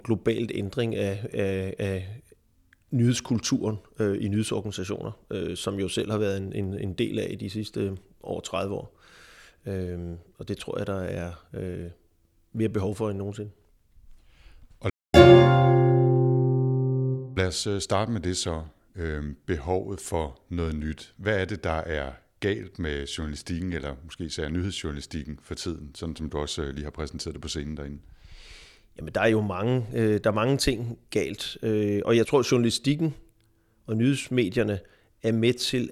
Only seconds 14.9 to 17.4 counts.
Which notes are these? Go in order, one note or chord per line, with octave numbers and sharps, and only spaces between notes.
C3 F4 C#5 F5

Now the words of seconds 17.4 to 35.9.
lad os øh, starte med det så øh, behovet for noget nyt. Hvad er det, der er galt med journalistikken, eller måske især nyhedsjournalistikken for tiden, sådan som du også øh, lige har præsenteret det på scenen derinde? Jamen, der er jo mange, øh, der er mange ting galt, øh, og jeg tror, at journalistikken og nyhedsmedierne er med til